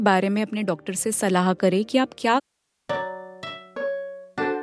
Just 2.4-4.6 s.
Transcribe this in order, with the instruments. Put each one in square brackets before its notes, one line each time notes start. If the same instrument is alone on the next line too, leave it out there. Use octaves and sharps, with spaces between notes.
[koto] F#3 [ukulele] D5
[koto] E5
[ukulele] C#5
[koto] D4 [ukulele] F#4 A4 C5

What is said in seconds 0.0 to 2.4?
बारे में अपने डॉक्टर से सलाह करें कि आप क्या